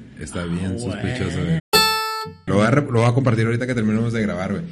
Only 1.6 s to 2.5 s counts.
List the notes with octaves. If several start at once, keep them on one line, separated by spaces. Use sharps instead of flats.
A4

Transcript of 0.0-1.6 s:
Está bien Ah, sospechoso, güey.